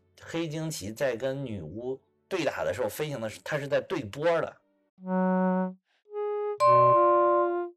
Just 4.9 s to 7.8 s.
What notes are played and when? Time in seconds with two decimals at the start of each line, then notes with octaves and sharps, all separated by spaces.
5.00 F#3
6.08 G#4
6.60 B2 D5 C6
6.94 F4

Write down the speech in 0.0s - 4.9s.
黑惊奇在跟女巫对打的时候飞行的是他是在对波的。